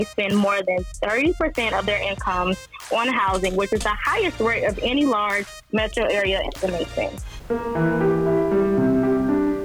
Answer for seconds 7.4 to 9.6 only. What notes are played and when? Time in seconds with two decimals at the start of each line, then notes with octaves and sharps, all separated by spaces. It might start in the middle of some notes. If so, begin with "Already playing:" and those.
7.50 A#3
7.75 E3
8.01 G4
8.26 E4
8.51 G3
8.77 C3
9.03 G4
9.29 D4